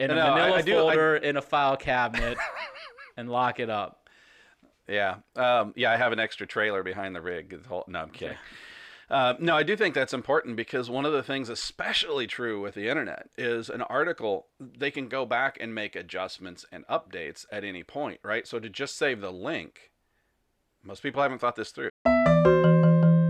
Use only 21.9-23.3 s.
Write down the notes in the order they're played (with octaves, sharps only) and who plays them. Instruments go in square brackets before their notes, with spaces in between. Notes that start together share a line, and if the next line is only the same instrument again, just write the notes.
[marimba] B3 [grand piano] E5
[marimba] E3 [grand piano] D5
[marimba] F#4 [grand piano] C5
[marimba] E3
E3
E3